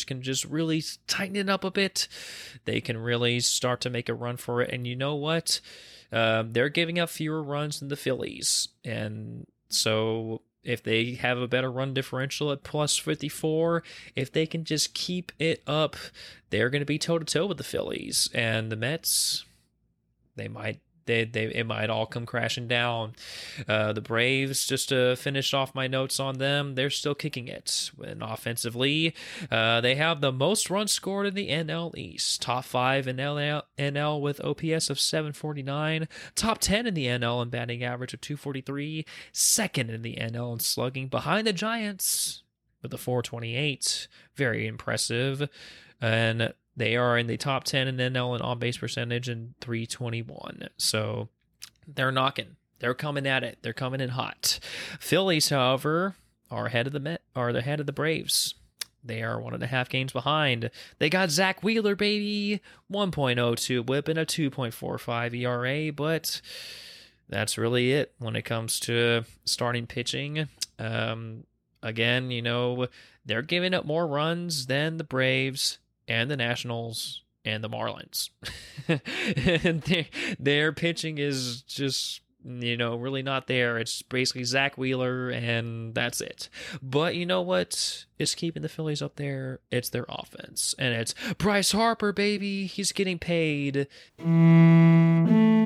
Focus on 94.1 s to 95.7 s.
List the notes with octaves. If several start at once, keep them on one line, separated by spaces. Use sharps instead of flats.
E3
A3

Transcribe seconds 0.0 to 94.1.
can just really tighten it up a bit, they can really start to make a run for it. And you know what? Um, they're giving up fewer runs than the Phillies. And so if they have a better run differential at plus 54, if they can just keep it up, they're going to be toe to toe with the Phillies. And the Mets, they might they, they it might all come crashing down. Uh, the Braves, just to finish off my notes on them, they're still kicking it. And offensively, uh, they have the most runs scored in the NL East, top five in NL, NL with OPS of 749, top 10 in the NL in batting average of 243, second in the NL in slugging behind the Giants with a 428. Very impressive. And they are in the top 10 in NL and on base percentage and 321. So they're knocking. They're coming at it. They're coming in hot. Phillies, however, are ahead of the Met, are the head of the Braves. They are one and a half games behind. They got Zack Wheeler, baby, 1.02 whip and a 2.45 ERA, but that's really it when it comes to starting pitching. Um, again, you know, they're giving up more runs than the Braves and the Nationals and the Marlins. and their, their pitching is just you know, really not there. It's basically Zack Wheeler, and that's it. But you know what is keeping the Phillies up there? It's their offense. And it's Bryce Harper, baby. He's getting paid.